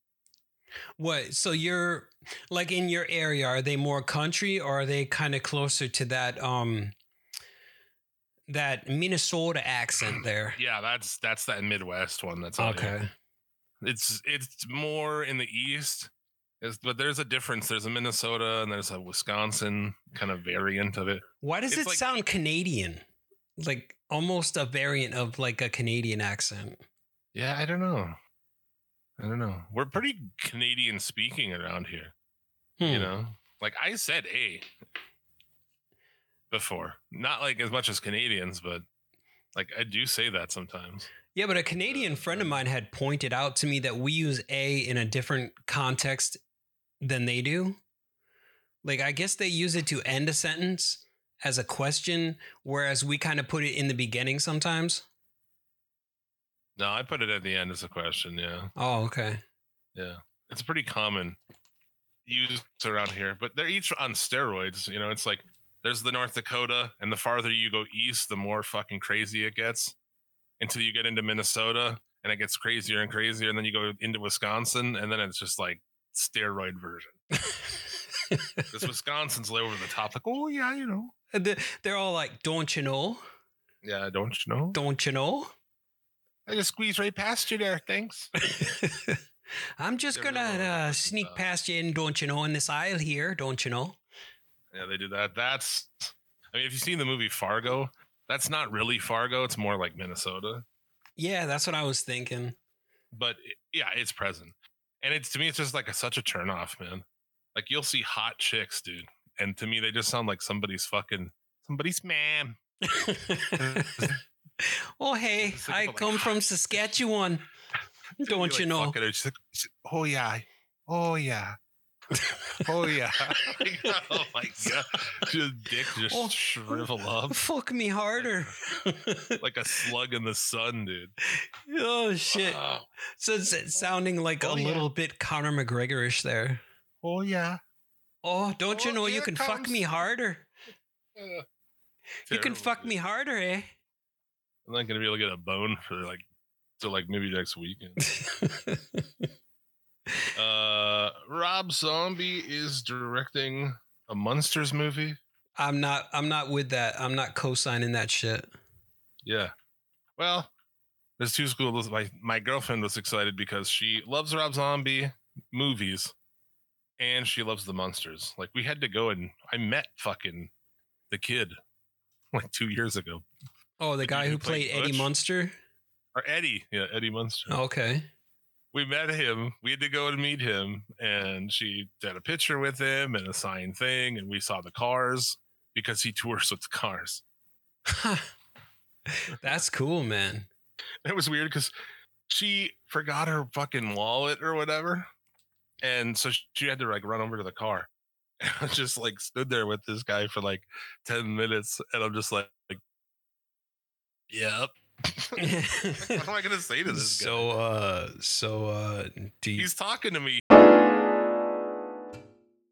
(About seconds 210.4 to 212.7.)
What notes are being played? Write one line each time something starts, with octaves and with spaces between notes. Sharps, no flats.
A3 B3 D4 D#4 F4 G#4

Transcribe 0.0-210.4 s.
What? So you're like in your area, are they more country or are they kind of closer to that um that Minnesota accent there? Yeah, that's that's that Midwest one. That's all Okay. it's it's more in the east It's- but there's a difference there's a minnesota and there's a wisconsin kind of variant of it Why does It's it like- sound Canadian? Like almost a variant of like a Canadian accent. yeah i don't know i don't know we're pretty canadian speaking around here Hmm. you know like i said a before not like as much as canadians but Like I do say that sometimes. Yeah, but a Canadian friend of mine had pointed out to me that we use a in a different context than they do. Like, I guess they use it to end a sentence as a question, whereas we kind of put it in the beginning sometimes. No, I put it at the end as a question. Yeah, Oh, okay. yeah. It's pretty common used around here, but they're each on steroids. You know, it's like there's the North Dakota, and the farther you go east, the more fucking crazy it gets. Until you get into Minnesota, and it gets crazier and crazier, and then you go into Wisconsin, and then it's just like steroid version. This Wisconsin's way over the top. Like, oh yeah, you know. They're all like, don't you know? Yeah, don't you know? Don't you know? I just squeeze right past you there. Thanks. I'm just They're gonna really uh, sneak tough. past you in, don't you know, in this aisle here, don't you know? Yeah, they do that. That's. I mean, if you've seen the movie Fargo, that's not really Fargo. It's more like Minnesota. Yeah, that's what I was thinking. But it- yeah, it's present, and it's to me, it's just like a, such a turnoff, man. Like you'll see hot chicks, dude, and to me, they just sound like somebody's fucking somebody's man. oh, hey, like I like, come from Saskatchewan. Don't Like, you know? fucking her, she's like, she's- oh yeah, oh yeah. oh yeah! Like, oh my god! Just dick just Oh. shrivel up Fuck me harder. like a slug in the sun, dude. oh, shit. Oh, So it's it's sounding like Oh, a yeah. little bit Conor McGregorish there. oh yeah! Oh, don't you Oh, know you can it fuck me harder? Uh, You can fuck dude. me harder, eh? I'm not gonna be able to get a bone for like till like maybe next weekend. Uh, Rob Zombie is directing a Munsters movie. I'm not. I'm not with that. I'm not co-signing that shit. Yeah. Well, there's two schools. My my girlfriend was excited because she loves Rob Zombie movies, and she loves the Munsters. Like we had to go and I met fucking the kid like two years ago, Oh, the The guy who played played Eddie? Munster. or Eddie. Yeah, Eddie Munster. Okay. We met him. We had to go and meet him, and she had a picture with him and a signed thing, and we saw the cars because he tours with the cars. That's cool, man. It was weird because she forgot her fucking wallet or whatever, and so she had to like run over to the car. And I just like stood there with this guy for like ten minutes, and I'm just like, like "Yep." What am I gonna say to this guy? so, uh, so, uh, do you, He's talking to me.